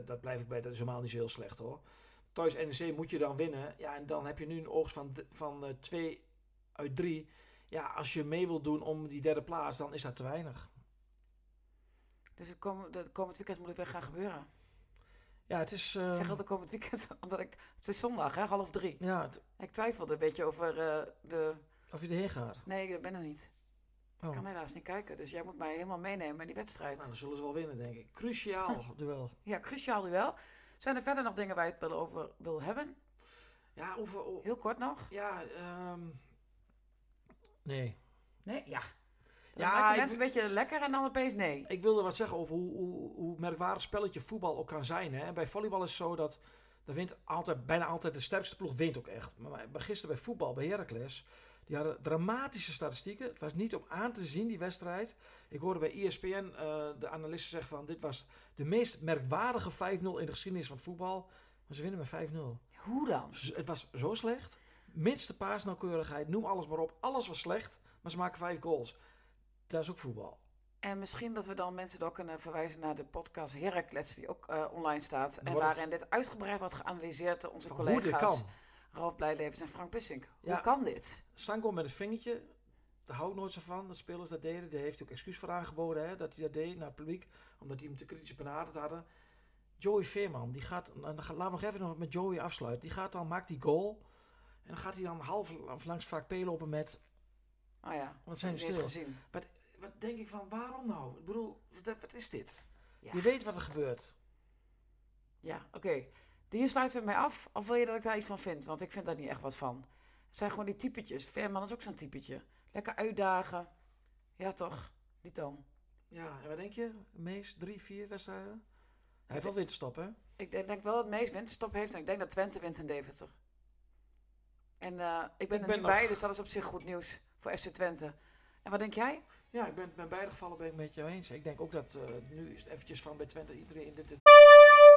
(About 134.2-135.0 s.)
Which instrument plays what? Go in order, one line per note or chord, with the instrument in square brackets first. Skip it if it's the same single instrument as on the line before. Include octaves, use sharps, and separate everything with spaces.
[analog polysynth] D5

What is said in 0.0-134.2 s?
Dat blijf ik bij. Dat is helemaal niet zo heel slecht hoor. Thuis NEC moet je dan winnen. Ja, en dan heb je nu een oogst van, van eh, twee uit drie. Ja, als je mee wilt doen om die derde plaats, dan is dat te weinig. Dus het kom, het komend weekend moet het weer gaan gebeuren. Ja, het is... Ik zeg altijd komend weekend, omdat ik... Het is zondag, hè, half drie. ja, het- Ik twijfelde een beetje over eh, de... of je erheen gaat. Nee, ik ben er niet. Ik Oh. kan helaas niet kijken. Dus jij moet mij helemaal meenemen in die wedstrijd. Nou, dan zullen ze wel winnen, denk ik. Cruciaal duel. Ja, cruciaal duel. Zijn er verder nog dingen waar je het wel over wil hebben? Ja, over, Heel kort nog. ja, ehm, nee. Nee? Ja. Ja, ik- mensen een beetje lekker en dan opeens nee. Ik wilde wat zeggen over hoe, hoe, hoe merkwaardig spelletje voetbal ook kan zijn. Hè? Bij volleybal is het zo dat wint altijd, bijna altijd de sterkste ploeg wint ook echt. Maar, gisteren bij voetbal, bij Heracles, die hadden dramatische statistieken. Het was niet om aan te zien, die wedstrijd. Ik hoorde bij ESPN uh, de analisten zeggen van... dit was de meest merkwaardige 5-0 in de geschiedenis van voetbal. Maar ze winnen met 5-0. Hoe dan? Het was zo slecht. Minste paasnauwkeurigheid, noem alles maar op. Alles was slecht, maar ze maken vijf goals. Dat is ook voetbal. En misschien dat we dan mensen ook kunnen verwijzen naar de podcast Heracles, die ook uh, online staat. En waarin dit uitgebreid wordt geanalyseerd door onze collega's. Hoe. Ralf Blijlevens en Frank Bussink. Hoe kan dit? Sanko met het vingertje, daar hou ik nooit zo van, dat spelers dat deden. Daar heeft ook excuus voor aangeboden, hè, dat hij dat deed naar het publiek. Omdat hij hem te kritisch benaderd hadden. Joey Veerman, die gaat, dan laten we nog even nog met Joey afsluiten. Die gaat dan, maakt die goal. En dan gaat hij dan half langs vaak P lopen met... Oh ja, wat zijn stil. gezien. Wat, wat denk ik van, waarom nou? Ik bedoel, wat, wat is dit? Je weet wat er gebeurt. Ja, oké. Die sluiten we mij af. Of wil je dat ik daar iets van vind? Want ik vind daar niet echt wat van. Het zijn gewoon die typetjes. Verman is ook zo'n typetje. Lekker uitdagen. Ja, toch? Niet dan. Ja, en wat denk je? Meest drie, vier wedstrijden? Hij heeft wel winterstop, hè? Ik denk, wel dat Mees winterstop heeft. En ik denk dat Twente wint in Deventer. En uh, ik ben ik er ben niet bij, dus dat is op zich goed nieuws voor SC Twente. En wat denk jij? Ja, ik ben bij beide gevallen ben ik met jou eens. Ik denk ook dat uh, nu is het eventjes van bij Twente iedereen dit en